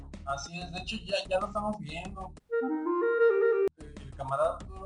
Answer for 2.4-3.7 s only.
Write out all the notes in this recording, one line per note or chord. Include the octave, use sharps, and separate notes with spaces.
A#4
C4
D#4
F4
A#4
A#4
G4
A#4
G4